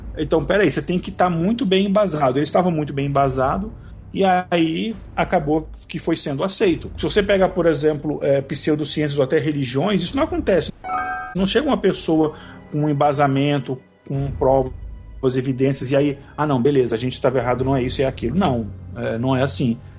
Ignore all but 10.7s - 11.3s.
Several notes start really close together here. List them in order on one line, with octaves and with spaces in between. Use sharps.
F#5 E6 D#6 G6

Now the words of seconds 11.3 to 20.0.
Não chega uma pessoa com um embasamento, com provas, evidências, e aí, ah, não, beleza, a gente estava errado, não é isso, é aquilo. Não, é, não é assim.